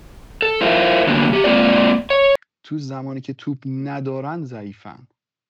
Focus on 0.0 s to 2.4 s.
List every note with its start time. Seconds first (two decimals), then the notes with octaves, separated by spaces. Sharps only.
0.42 A4
0.61 E4 F4 A#4 C5 E5 F5
1.07 D3 F#3 A#3 B3 D4
1.30 C#3 G4
1.44 G#3 A#3 C4 F4 D5
2.10 C#5